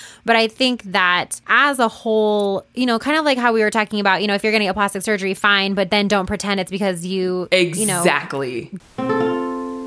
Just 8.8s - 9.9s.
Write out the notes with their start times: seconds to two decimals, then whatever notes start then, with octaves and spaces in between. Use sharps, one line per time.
8.98 C4
9.09 A4
9.20 F4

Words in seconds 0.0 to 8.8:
but I think that as a whole, you know, kind of like how we were talking about, you know, if you're getting a plastic surgery, fine, but then don't pretend it's because you you know exactly.